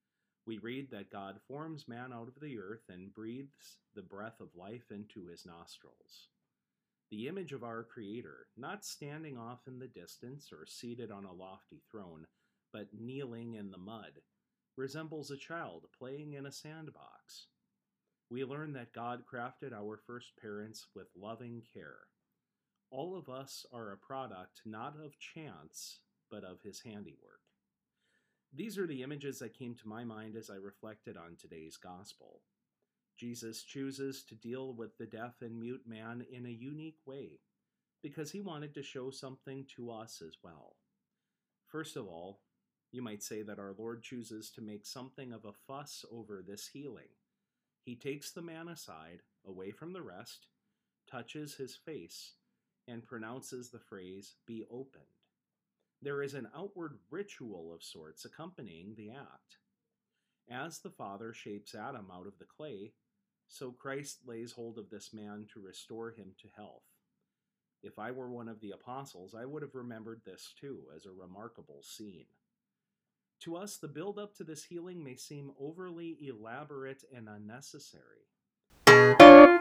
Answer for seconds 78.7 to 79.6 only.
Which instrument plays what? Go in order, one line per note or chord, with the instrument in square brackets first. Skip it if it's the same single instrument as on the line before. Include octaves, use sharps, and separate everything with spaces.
[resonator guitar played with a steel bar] B2 G#4
[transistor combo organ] D4 C#5 [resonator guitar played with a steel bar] F4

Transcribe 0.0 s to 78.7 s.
We read that God forms man out of the earth and breathes the breath of life into his nostrils the image of our Creator, not standing off in the distance or seated on a lofty throne, but kneeling in the mud, resembles a child playing in a sandbox. We learn that God crafted our first parents with loving care. All of us are a product not of chance, but of His handiwork. These are the images that came to my mind as I reflected on today's Gospel. Jesus chooses to deal with the deaf and mute man in a unique way because he wanted to show something to us as well. First of all, you might say that our Lord chooses to make something of a fuss over this healing. He takes the man aside, away from the rest, touches his face, and pronounces the phrase, be opened. There is an outward ritual of sorts accompanying the act. As the Father shapes Adam out of the clay, so Christ lays hold of this man to restore him to health. If I were one of the apostles, I would have remembered this too as a remarkable scene. To us, the build up to this healing may seem overly elaborate and unnecessary.